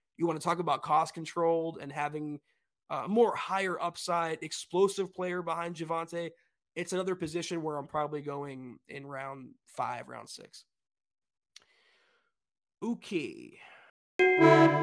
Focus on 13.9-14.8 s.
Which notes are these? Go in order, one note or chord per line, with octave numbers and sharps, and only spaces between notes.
F#4
D3 E4